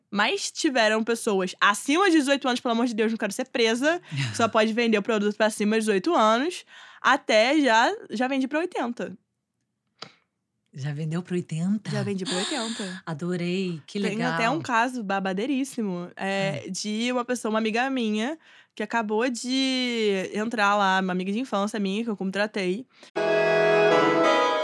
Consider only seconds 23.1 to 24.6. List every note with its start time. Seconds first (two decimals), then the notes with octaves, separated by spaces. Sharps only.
23.16 E3 G#3 A#3 E4 F#4 G#4
23.90 D3 E3 G3 B3 D#4 E4
24.24 C#4 A#4 B4 D#5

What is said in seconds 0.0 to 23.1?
Mas tiveram pessoas acima de 18 anos, pelo amor de Deus, não quero ser presa, só pode vender o produto pra acima de 18 anos, até já, já vendi pra 80. Já vendeu pro 80? Já vendi pra 80. Adorei, que Tem legal. até um caso babadeiríssimo é, de uma pessoa, uma amiga minha, que acabou de entrar lá, uma amiga de infância minha, que eu contratei.